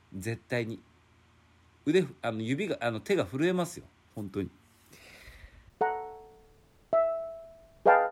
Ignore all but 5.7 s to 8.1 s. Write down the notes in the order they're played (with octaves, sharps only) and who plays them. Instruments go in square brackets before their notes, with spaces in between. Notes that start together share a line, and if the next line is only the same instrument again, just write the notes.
[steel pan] A4 F#5 A#5
E5
G#4 B4 D#5 F5 G5 A5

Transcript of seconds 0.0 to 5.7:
絶対に。腕あの指があの手が震えますよ。本当に。